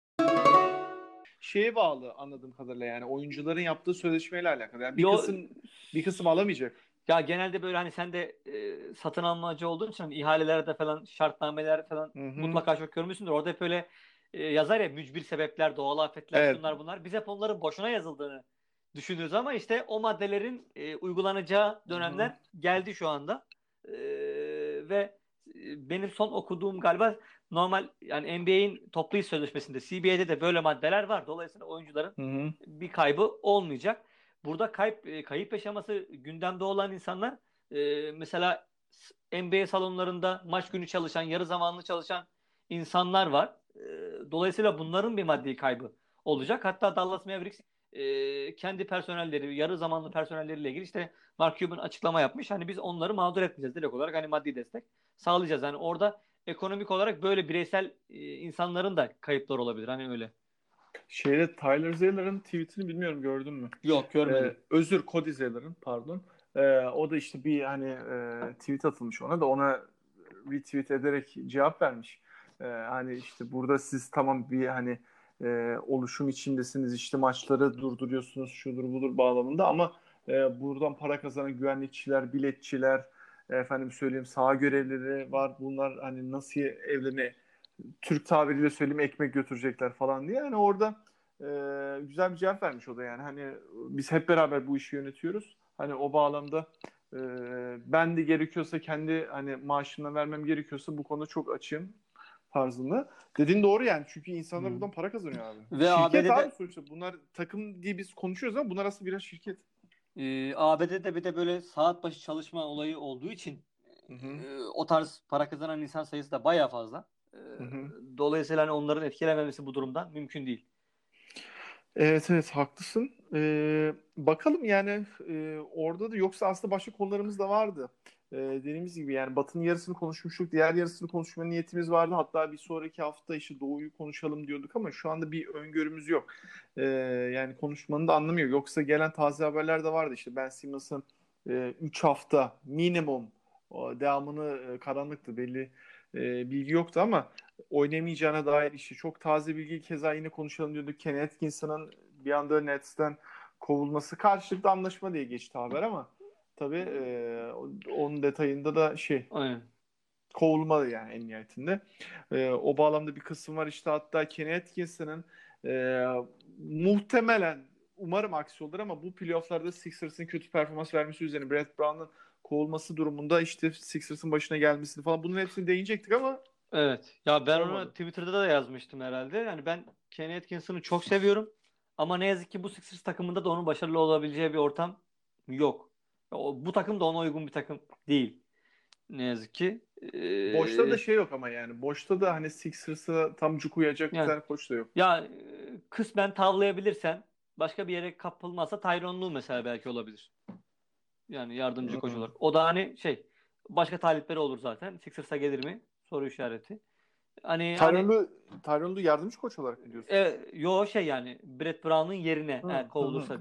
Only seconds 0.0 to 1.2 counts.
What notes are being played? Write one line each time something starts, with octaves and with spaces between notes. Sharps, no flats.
E4
C#5
B3
C#5
F#4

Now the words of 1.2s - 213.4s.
şeye bağlı anladığım kadarıyla yani oyuncuların yaptığı sözleşmeyle alakalı. Yani bir Yo- kısım bir kısım alamayacak. Ya genelde böyle hani sen de eee, satın almacı olduğun için hani ihalelerde falan şartnameler falan Hı hı. mutlaka çok görmüşsündür. Orada hep öyle e, yazar ya mücbir sebepler, doğal afetler, Evet. şunlar bunlar. Biz hep onların boşuna yazıldığını düşünürüz ama işte o maddelerin e, uygulanacağı dönemler geldi şu anda. E, ve benim son okuduğum galiba normal yani NBA'in toplu iş sözleşmesinde CBA'de de böyle maddeler var. Dolayısıyla oyuncuların Hı hı. bir kaybı olmayacak. Burada kayıp kayıp yaşaması gündemde olan insanlar e, mesela NBA salonlarında maç günü çalışan, yarı zamanlı çalışan insanlar var. E, dolayısıyla bunların bir maddi kaybı olacak. Hatta Dallas Mavericks e, kendi personelleri, yarı zamanlı personelleriyle ilgili işte Mark Cuban açıklama yapmış. Hani biz onları mağdur etmeyeceğiz direkt olarak hani maddi destek sağlayacağız. Hani orada ekonomik olarak böyle bireysel e, insanların da kayıplar olabilir. Hani öyle. Şeyde Tyler Zeller'ın tweetini bilmiyorum gördün mü? Yok Ee, özür Cody Zeller'ın pardon. Ee, o da işte bir hani e, tweet atılmış ona da ona retweet ederek cevap vermiş. Ee, hani işte burada siz tamam bir hani e, oluşum içindesiniz işte maçları durduruyorsunuz şudur budur bağlamında ama e, buradan para kazanan güvenlikçiler, biletçiler, efendim söyleyeyim saha görevlileri var. Bunlar hani nasıl evlerine Türk tabiriyle söyleyeyim ekmek götürecekler falan diye. Yani orada e, güzel bir cevap vermiş o da yani. Hani biz hep beraber bu işi yönetiyoruz. Hani o bağlamda e, ben de gerekiyorsa kendi hani maaşımdan vermem gerekiyorsa bu konuda çok açığım tarzında. Dediğin doğru yani. Çünkü insanlar Hı. buradan para kazanıyor abi. Ve şirket ABD'de abi sonuçta. Bunlar takım diye biz konuşuyoruz ama bunlar aslında biraz şirket. Ee, ABD'de bir de böyle saat başı çalışma olayı olduğu için e, o tarz para kazanan insan sayısı da bayağı fazla. Hı. Dolayısıyla hani onların etkilenmemesi bu durumdan mümkün değil. Evet evet haklısın. Ee, bakalım yani e, orada da yoksa aslında başka konularımız da vardı. Ee, dediğimiz gibi yani Batı'nın yarısını konuşmuştuk. Diğer yarısını konuşma niyetimiz vardı. Hatta bir sonraki hafta işte Doğu'yu konuşalım diyorduk ama şu anda bir öngörümüz yok. Ee, yani konuşmanın da anlamı yok. Yoksa gelen taze haberler de vardı. İşte Ben Simmons'ın 3 hafta minimum devamını e, karanlıktı belli e, bilgi yoktu ama oynamayacağına dair işte çok taze bilgi keza yine konuşalım diyorduk. Kenny Atkinson'ın bir anda Nets'ten kovulması karşılıklı anlaşma diye geçti haber ama tabii e, onun detayında da şey Aynen. kovulmadı yani en nihayetinde. E, o bağlamda bir kısım var işte hatta Kenny Atkinson'ın e, muhtemelen umarım aksi olur ama bu playofflarda Sixers'ın kötü performans vermesi üzerine Brett Brown'ın kovulması durumunda işte Sixers'ın başına gelmesini falan bunun hepsini değinecektik ama Evet. Ya ben onu. Twitter'da da yazmıştım herhalde. Yani ben Kenny Atkinson'ı çok seviyorum. Ama ne yazık ki bu Sixers takımında da onun başarılı olabileceği bir ortam yok. O, bu takım da ona uygun bir takım değil. Ne yazık ki. Ee, boşta da şey yok ama yani boşta da hani Sixers'a tam cuk uyacak bir Yani. tane koç da yok. Ya e, kısmen tavlayabilirsen başka bir yere kapılmazsa Tyronn Lue mesela belki olabilir. Yani yardımcı koç Hı. olarak. O da hani şey başka talipleri olur zaten. Sixers'a gelir mi? Soru işareti. Hani hani Tyronn Lue, Tyronn Lue yardımcı koç olarak mı diyorsun? e, yo şey yani Brett Brown'un yerine hı, kovulursa hı.